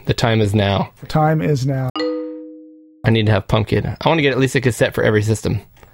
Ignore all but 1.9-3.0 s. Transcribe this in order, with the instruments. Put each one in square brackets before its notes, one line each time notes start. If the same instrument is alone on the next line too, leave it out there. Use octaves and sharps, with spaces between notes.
[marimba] D#4 B4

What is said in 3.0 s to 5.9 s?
I need to have Pumpkin. I want to get at least a cassette for every system,